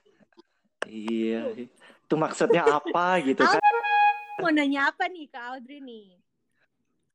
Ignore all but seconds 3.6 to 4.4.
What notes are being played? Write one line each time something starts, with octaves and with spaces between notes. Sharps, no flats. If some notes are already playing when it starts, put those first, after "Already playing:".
G#5
A#4
G#5